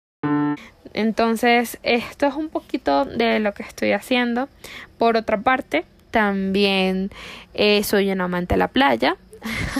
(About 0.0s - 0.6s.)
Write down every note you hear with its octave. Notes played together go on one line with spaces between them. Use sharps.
D3